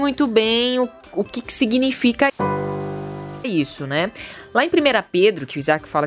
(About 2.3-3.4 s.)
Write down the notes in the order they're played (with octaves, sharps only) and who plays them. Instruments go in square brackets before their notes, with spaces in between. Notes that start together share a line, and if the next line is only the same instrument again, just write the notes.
[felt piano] G1 G3 G4 B4 B5 C6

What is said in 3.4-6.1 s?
isso, né? Lá em 1 Pedro, que o Isaac fala